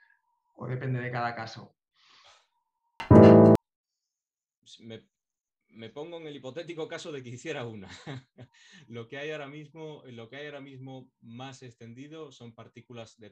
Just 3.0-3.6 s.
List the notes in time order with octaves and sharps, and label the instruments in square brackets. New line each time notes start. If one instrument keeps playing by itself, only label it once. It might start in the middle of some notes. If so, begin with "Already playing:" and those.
[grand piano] A2 [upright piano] E3 G3 D#4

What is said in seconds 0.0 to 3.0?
¿O depende de cada caso?